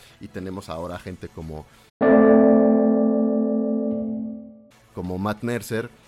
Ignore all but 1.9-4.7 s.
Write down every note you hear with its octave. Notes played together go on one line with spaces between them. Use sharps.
A3 C4 D5